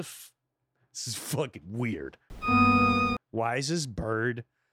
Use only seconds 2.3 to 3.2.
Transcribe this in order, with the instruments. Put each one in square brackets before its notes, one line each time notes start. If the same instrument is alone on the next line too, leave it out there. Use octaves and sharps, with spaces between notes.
[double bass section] G2 A#3 B3 [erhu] D#6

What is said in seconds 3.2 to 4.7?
Why is this bird